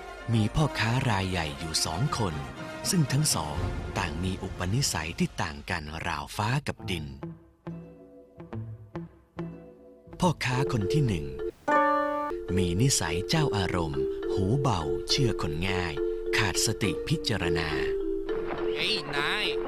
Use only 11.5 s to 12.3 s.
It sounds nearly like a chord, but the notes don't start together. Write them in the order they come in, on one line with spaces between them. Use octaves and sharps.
D4 D5 C#5